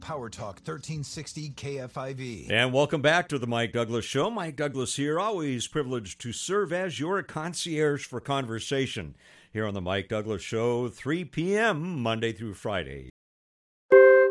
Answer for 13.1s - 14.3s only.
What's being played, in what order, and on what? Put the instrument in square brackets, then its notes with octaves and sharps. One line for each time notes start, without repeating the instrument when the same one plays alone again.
[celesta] G4 [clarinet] C5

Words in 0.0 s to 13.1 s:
Power Talk 1360 KFIV. And welcome back to the Mike Douglass Show. Mike Douglass here, always privileged to serve as your concierge for conversation here on the Mike Douglass Show, 3 p.m. Monday through Friday